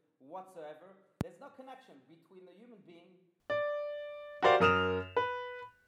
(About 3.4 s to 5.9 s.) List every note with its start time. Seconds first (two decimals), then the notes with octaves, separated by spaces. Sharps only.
3.50 D5
4.43 F#4 G4 A#4 C5 D5 F5
4.60 F#2 A#4 D#6 F6 E7 F7
5.17 B4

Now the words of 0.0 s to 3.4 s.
whatsoever. There's no connection between the human being